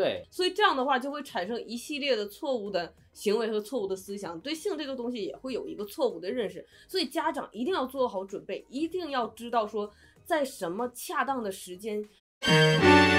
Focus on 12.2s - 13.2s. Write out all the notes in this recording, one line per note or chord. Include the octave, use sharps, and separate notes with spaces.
D#3 A#4 C#5 G6
F#2 D4 F#4 G4 A4 A5